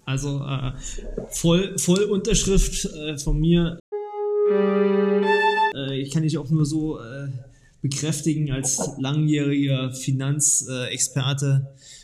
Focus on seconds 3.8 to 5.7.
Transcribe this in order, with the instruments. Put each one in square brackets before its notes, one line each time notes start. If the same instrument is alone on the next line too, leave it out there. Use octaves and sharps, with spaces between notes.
[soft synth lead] G#4
[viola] G3
A5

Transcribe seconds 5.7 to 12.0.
Äh, ich kann dich auch nur so äh, bekräftigen als langjähriger Finanzexperte.